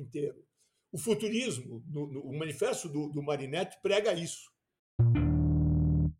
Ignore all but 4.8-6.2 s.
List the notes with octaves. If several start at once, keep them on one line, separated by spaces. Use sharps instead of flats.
A#2
D#1 D#2 D4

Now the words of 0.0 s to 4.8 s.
inteiro. O futurismo, no, no, o manifesto do, do Marinetti prega isso.